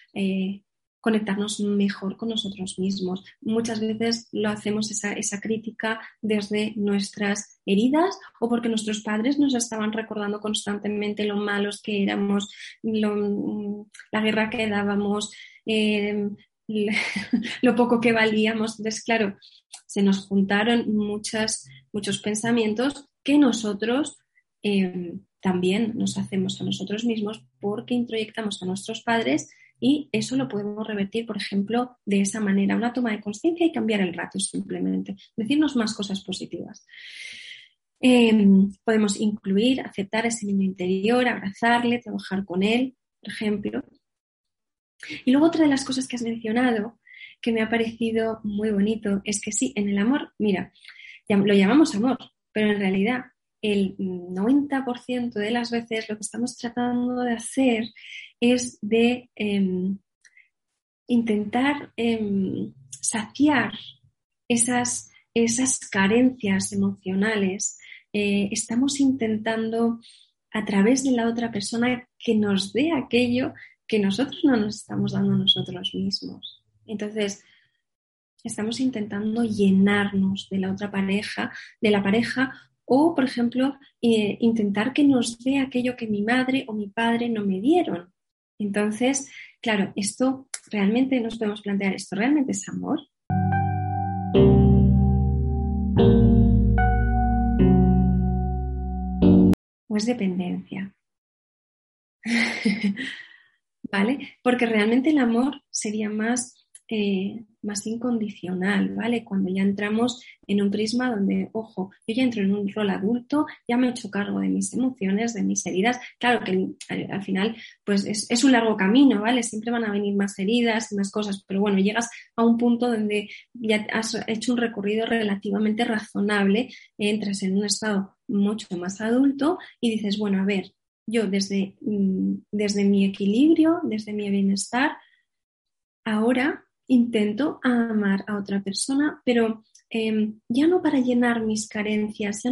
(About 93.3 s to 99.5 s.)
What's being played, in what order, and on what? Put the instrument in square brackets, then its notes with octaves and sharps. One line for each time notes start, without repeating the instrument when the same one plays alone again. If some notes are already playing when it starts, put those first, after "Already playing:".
Already playing: [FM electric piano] G2 D3 F#3 F#5 G5
G5
D2 C3 G3 A#3
A#1 A2 G3 A#3
F#5
C2 C3 F#3
G1 F#2 F#3 A#3 D4